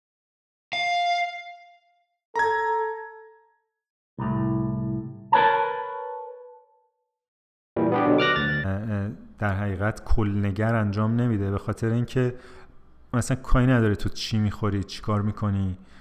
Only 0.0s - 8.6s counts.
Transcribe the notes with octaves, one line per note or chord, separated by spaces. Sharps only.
F5
A4 A#5 G#6
C2 A2
A#4 B4 C#5 A5
A#2 E3 G3
B3 D4 G4
B2 D3 F#3
D6 F6 F#6 A#6
D2 A6